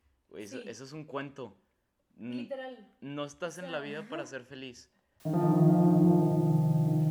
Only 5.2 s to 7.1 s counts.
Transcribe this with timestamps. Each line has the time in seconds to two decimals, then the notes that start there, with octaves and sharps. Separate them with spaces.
5.25 D#3
5.33 F3
5.43 D#3
5.52 F3
5.61 D#3
5.69 F3
5.78 D#3
5.87 F3
5.96 D#3
6.05 F3
6.13 D#3
6.22 F3
6.31 D#3
6.86 D#3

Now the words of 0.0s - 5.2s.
Eso, Sí. eso es un cuento. Literal. No estás en la vida para ser feliz.